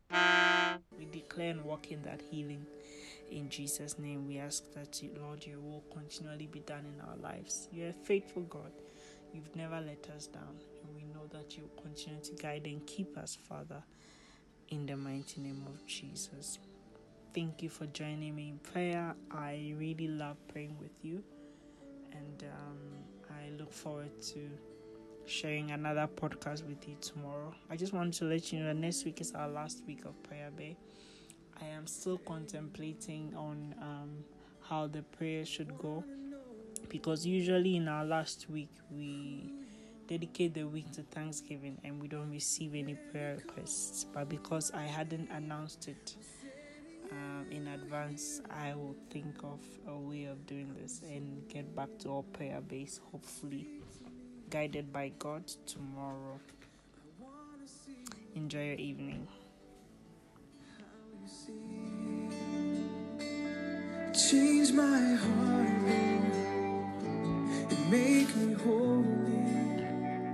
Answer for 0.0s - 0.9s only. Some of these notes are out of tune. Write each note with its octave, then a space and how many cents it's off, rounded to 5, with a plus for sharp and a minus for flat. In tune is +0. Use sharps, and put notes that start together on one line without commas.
F3 +35 E4 +10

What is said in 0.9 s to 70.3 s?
We declare and walk in that healing in Jesus' name. We ask that Lord your will continually be done in our lives. You're a faithful God. You've never let us down, and we know that you will continue to guide and keep us, Father, in the mighty name of Jesus. Thank you for joining me in prayer. I really love praying with you, and um, I look forward to sharing another podcast with you tomorrow. I just wanted to let you know that next week is our last week of Prayer Bay. I am still contemplating on um, how the prayer should go because usually in our last week we dedicate the week to Thanksgiving and we don't receive any prayer requests. But because I hadn't announced it um, in advance, I will think of a way of doing this and get back to our prayer base, hopefully, guided by God tomorrow. Enjoy your evening. Change my heart, and make me holy.